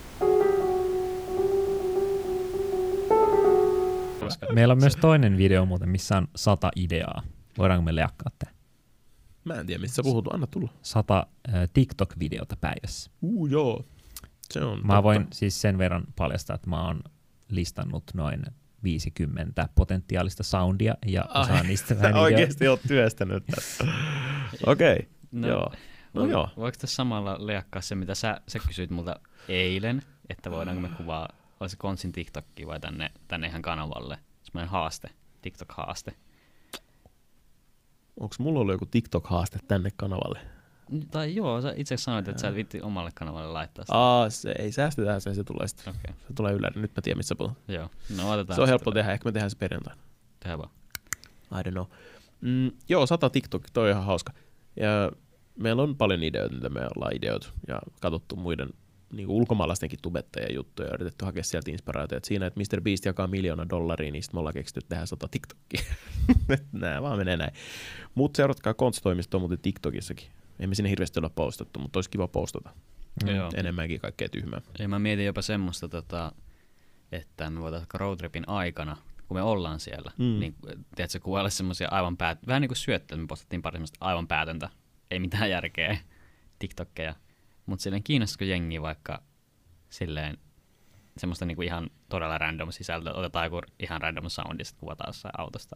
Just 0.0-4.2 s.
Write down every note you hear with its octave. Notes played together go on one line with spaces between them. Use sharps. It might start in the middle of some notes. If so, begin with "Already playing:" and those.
F#4 G#4
G4
F#4
F#4
G4
G4
G4
F#4
G4
F#4
G4
F#4
G4
A4
G#4
G4
F#4 G#4